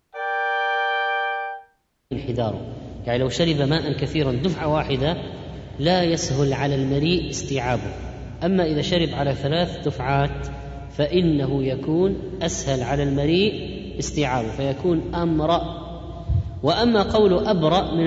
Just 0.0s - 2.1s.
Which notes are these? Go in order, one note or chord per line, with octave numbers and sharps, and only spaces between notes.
A#4 D5 G5